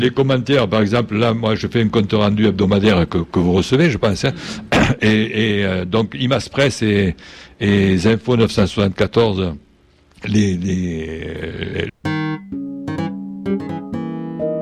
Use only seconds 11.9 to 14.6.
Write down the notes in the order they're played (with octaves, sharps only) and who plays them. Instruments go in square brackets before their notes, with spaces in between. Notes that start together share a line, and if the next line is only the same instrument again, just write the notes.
[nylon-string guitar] D#3 [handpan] G3
[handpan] C#4 G#4
[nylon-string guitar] D#3
[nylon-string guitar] E3 [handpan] G3
[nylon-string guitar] G3 [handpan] C#4 G#4
[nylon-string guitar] D#3
E3
[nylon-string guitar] E3 [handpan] A#3
[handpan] D#4 A#4 D#5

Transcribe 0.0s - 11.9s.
les, commentaires, par exemple, là, moi, je fais un compte rendu hebdomadaire que, que vous recevez, je pense. Hein, et, et euh, donc, Imas Press et, et Info 974 les, les,